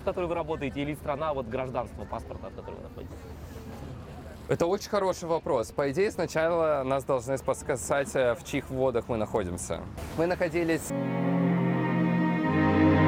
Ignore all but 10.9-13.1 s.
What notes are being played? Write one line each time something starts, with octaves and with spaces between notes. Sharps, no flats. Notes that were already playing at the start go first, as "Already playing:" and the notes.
Already playing: C3 F3 A#3 C#4
D#4
F#2 D#3 G#3 C4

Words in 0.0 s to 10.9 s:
которой вы работаете, или страна вот гражданства, паспорта, от которой вы находитесь? Это очень хороший вопрос. По идее, сначала нас должны спасать, э, в чьих водах мы находимся. Мы находились